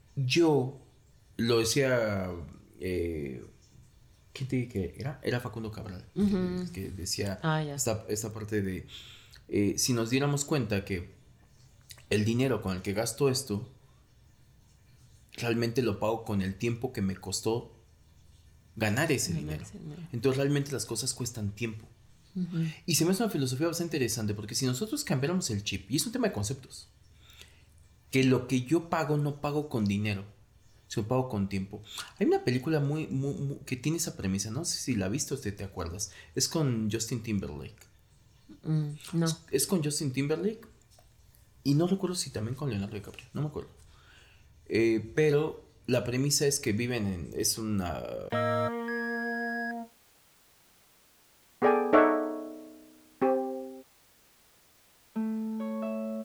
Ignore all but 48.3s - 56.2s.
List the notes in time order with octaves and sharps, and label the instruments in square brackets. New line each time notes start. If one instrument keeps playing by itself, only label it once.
[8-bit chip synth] A2 D#5 E6 [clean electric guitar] A#3
[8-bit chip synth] G#6
[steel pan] B3 G#4 A4 D5 G5 G#5
D#4 A4 C#5 D5 E5 F#5
C4 G4
[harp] A3
C#5
E5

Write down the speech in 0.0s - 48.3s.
yo lo decía eh, ¿Quién te que era? Era Facundo Cabral, que, decía ah, esta, parte de, eh, si nos diéramos cuenta que el dinero con el que gasto esto, realmente lo pago con el tiempo que me costó ganar ese dinero. Entonces realmente las cosas cuestan tiempo. Y se me hace una filosofía bastante interesante, porque si nosotros cambiáramos el chip, y es un tema de conceptos, que lo que yo pago no pago con dinero, se pago con tiempo. Hay una película muy, que tiene esa premisa, no sé si la viste o te, te acuerdas. Es con Justin Timberlake. Mm, no. Es, con Justin Timberlake y no recuerdo si también con Leonardo DiCaprio, no me acuerdo. Eh, pero la premisa es que viven en, es una